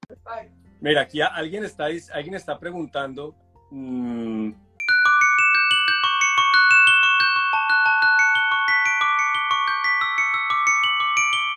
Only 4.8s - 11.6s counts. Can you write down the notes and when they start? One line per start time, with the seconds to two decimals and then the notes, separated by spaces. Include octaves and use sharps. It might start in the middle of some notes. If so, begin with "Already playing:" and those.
Already playing: D7
4.89 F#6
5.06 D6
5.21 C#7
5.39 E7
5.55 G6
5.71 F#7
5.88 G6
6.04 C#6
6.21 C#7
6.38 C#6
6.54 F#6
6.71 E7
6.87 G7
7.03 C#6
7.20 G6
7.36 C#6
7.53 A5
7.70 F#6
7.86 A5
8.02 F#6
8.19 C#7
8.35 G7
8.52 C#6
8.68 B6
8.86 D7
9.01 D6
9.19 C#7
9.35 G7
9.51 C#6
9.68 G6
9.84 B6
10.01 E6
10.18 C#7
10.34 E6
10.50 D6
10.67 C#7
10.84 F#7
11.00 D6
11.17 D7
11.33 G7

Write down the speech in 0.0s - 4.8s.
Mira, aquí alguien está, alguien está preguntando, mm,